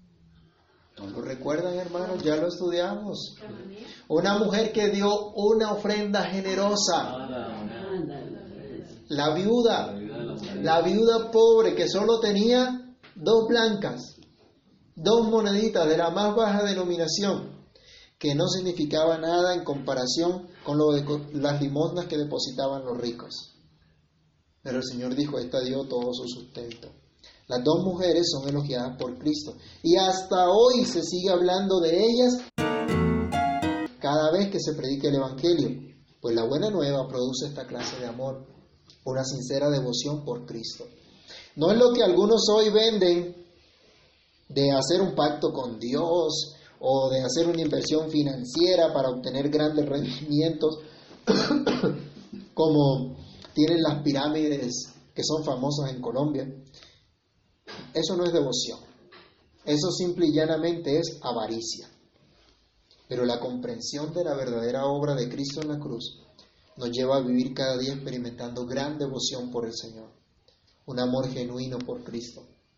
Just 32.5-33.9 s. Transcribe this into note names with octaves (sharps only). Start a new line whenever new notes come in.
A#3 D4 D#4 A4 C#5
E2 D#3 F#3 A3
C#4 F5 G#5
D#4 B4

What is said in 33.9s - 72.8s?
cada vez que se predica el Evangelio, pues la buena nueva produce esta clase de amor, una sincera devoción por Cristo. No es lo que algunos hoy venden de hacer un pacto con Dios o de hacer una inversión financiera para obtener grandes rendimientos, como tienen las pirámides que son famosas en Colombia. Eso no es devoción. Eso simple y llanamente es avaricia. Pero la comprensión de la verdadera obra de Cristo en la cruz nos lleva a vivir cada día experimentando gran devoción por el Señor, un amor genuino por Cristo,